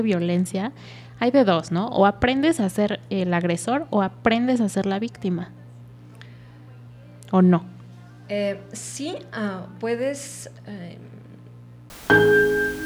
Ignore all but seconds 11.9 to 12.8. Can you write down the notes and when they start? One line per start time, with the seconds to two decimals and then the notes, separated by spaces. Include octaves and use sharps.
12.10 A1 C4 D#4 G#4 G6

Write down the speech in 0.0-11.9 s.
violencia, hay de dos, ¿no? O aprendes a ser el agresor o aprendes a ser la víctima. ¿O no? Eh, sí, ah, puedes eh,